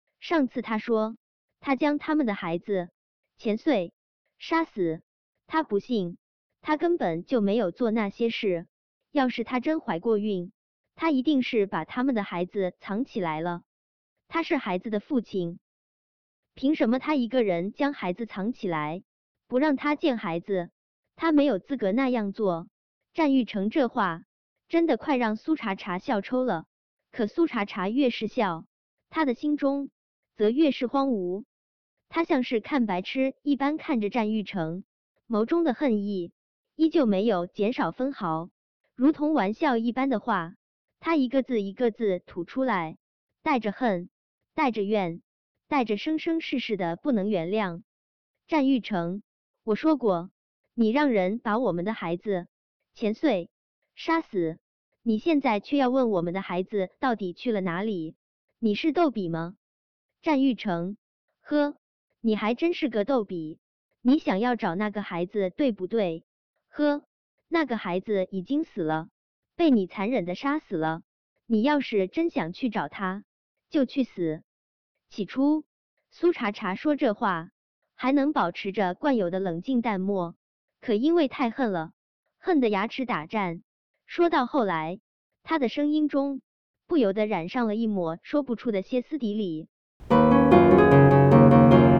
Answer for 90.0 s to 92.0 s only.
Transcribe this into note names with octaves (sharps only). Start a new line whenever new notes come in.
D#2 B4
C#4
F#2 F4
F#2
G#4
C#3
C#3
D#2
D#2
F#2 F4